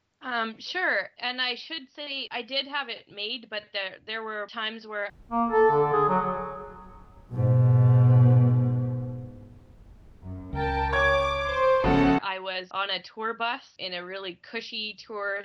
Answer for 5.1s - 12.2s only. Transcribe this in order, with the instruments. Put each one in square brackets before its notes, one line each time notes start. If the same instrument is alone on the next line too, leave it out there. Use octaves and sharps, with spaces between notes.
[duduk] A#3
A4
D3
G#4
F#3
[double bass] G#2 B2
[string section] F#2
[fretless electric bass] C#2 [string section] A#4 G5 A5
[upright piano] C#5 G#6 [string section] D6
[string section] C5
[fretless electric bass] G#1 F3 B3 [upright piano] C#3 A3 F#4 [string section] A4 F#5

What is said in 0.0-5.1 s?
um, sure. And I should say I did have it made, but there there were times where